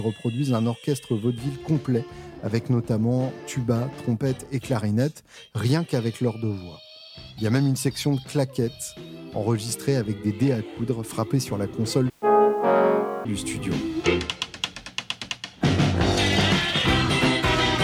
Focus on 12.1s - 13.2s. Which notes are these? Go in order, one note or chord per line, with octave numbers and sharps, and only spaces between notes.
C#2 A3 G#4
C#3 F#3 G#3 A#3